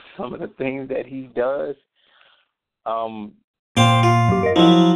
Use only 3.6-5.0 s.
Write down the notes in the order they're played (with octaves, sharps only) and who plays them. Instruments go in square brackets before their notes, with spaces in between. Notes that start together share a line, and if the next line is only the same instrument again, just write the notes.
[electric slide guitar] A#2 [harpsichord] C5 F5 G5
[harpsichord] F4
[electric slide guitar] F#2 G4
A#4 D#5
[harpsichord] F3 F#3 [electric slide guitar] E4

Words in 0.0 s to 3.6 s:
some of the things that he does. Um,